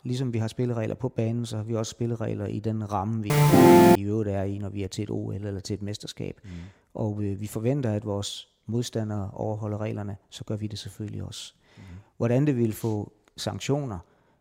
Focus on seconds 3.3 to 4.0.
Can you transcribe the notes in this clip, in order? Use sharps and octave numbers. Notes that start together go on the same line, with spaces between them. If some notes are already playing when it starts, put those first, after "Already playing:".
Already playing: D3
A2 F3 G3 C4